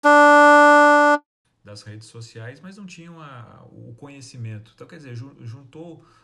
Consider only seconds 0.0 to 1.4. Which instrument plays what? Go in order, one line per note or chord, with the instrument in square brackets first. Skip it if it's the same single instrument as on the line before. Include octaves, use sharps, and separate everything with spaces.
[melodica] D4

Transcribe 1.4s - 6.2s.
das redes sociais, mas não tinham a, o conhecimento. Então, quer dizer, juntou